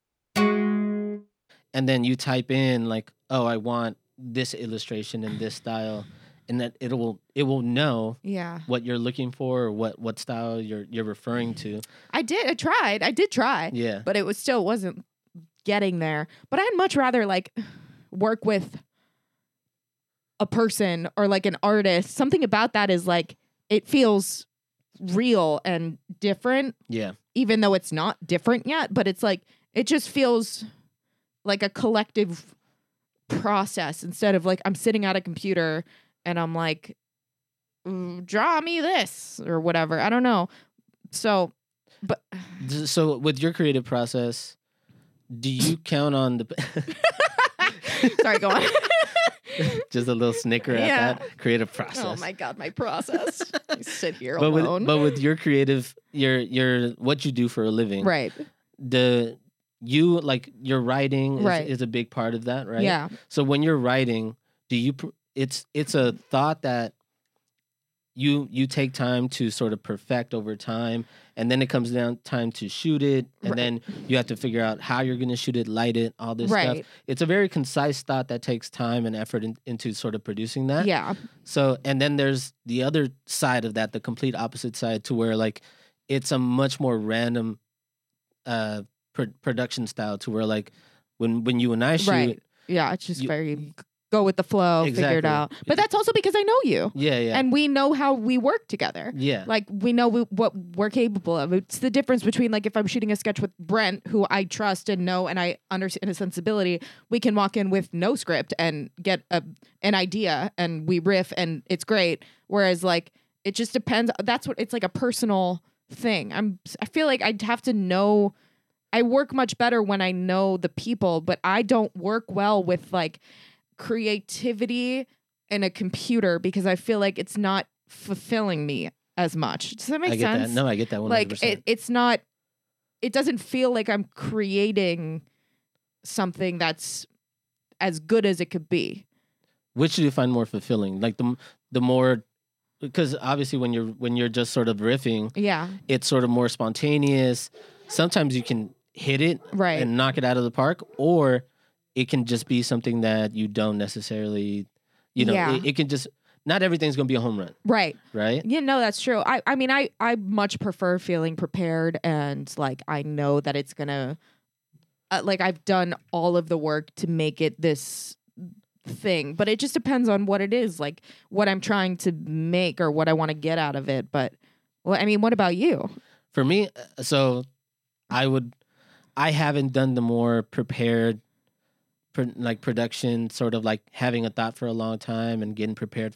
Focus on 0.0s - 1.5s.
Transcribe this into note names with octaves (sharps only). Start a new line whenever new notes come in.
G#3 F#4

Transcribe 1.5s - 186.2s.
and then you type in like oh I want this illustration in this style and that it will it will know Yeah, what you're looking for or what what style you're you're referring to. I did. I tried. I did try. Yeah. but it was still wasn't getting there. But I'd much rather like work with a person or like an artist, something about that is like it feels real and different, Yeah. even though it's not different yet. But it's like it just feels like a collective process instead of like I'm sitting at a computer and I'm like, "Mm, draw me this or whatever. I don't know. So, but So with your creative process, do you count on the sorry, go on. just a little snicker at Yeah. that creative process? oh my god, my process. I sit here but with alone. but with your creative your your what you do for a living right. the you like your writing is, Right. is a big part of that right Yeah. so when you're writing do you pr- it's it's a thought that you you take time to sort of perfect over time and then it comes down time to shoot it and Right. then you have to figure out how you're going to shoot it light it all this Right. stuff it's a very concise thought that takes time and effort in, into sort of producing that Yeah. so, and then there's the other side of that, the complete opposite side, to where like it's a much more random uh pr- production style. To where like when when you and I shoot, Right. Yeah. It's just You- very go with the flow, figure it out. But that's also because I know you yeah, yeah, and we know how we work together. yeah, Like we know we, what we're capable of. It's the difference between like if I'm shooting a sketch with Brent, who I trust and know, and I understand his sensibility, we can walk in with no script and get a an idea, and we riff, and it's great. Whereas like it just depends. That's what it's like a personal thing. I'm. I feel like I'd have to know. I work much better when I know the people, but I don't work well with like creativity in a computer because I feel like it's not fulfilling me as much. Does that make I get sense? that. No, I get that one. like it, it's not. It doesn't feel like I'm creating something that's as good as it could be. Which do you find more fulfilling? Like the the more because obviously when you're when you're just sort of riffing, Yeah. it's sort of more spontaneous. Sometimes you can hit it Right. and knock it out of the park, or it can just be something that you don't necessarily, you know, Yeah. it, it can just not everything's gonna be a home run, Right. right? Yeah, no, that's true. I, I mean, I, I much prefer feeling prepared and like I know that it's gonna, uh, like I've done all of the work to make it this thing, but it just depends on what it is, like what I'm trying to make or what I want to get out of it. But, well, I mean, what about you? For me, uh, so I would, I haven't done the more prepared, like production, sort of like having a thought for a long time and getting prepared